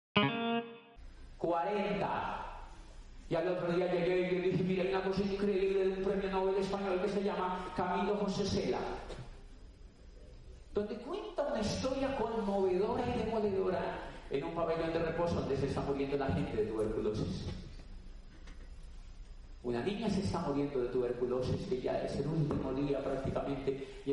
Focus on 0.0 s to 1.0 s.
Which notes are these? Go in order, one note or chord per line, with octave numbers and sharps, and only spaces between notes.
G#3
C#3
A#3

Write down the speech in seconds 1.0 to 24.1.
40. Y al otro día llegué y le dije, mira, hay una cosa increíble de un premio Nobel español que se llama Camilo José Sela, donde cuenta una historia conmovedora y demoledora en un pabellón de reposo donde se está muriendo la gente de tuberculosis. Una niña se está muriendo de tuberculosis, que ya es el último día prácticamente, y